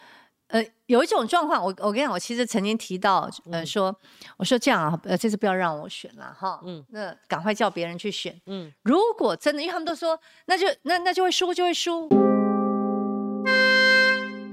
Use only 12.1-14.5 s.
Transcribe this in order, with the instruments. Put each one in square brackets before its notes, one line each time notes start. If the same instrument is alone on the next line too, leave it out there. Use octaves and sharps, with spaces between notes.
[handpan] G#3 C4 G4
[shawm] C5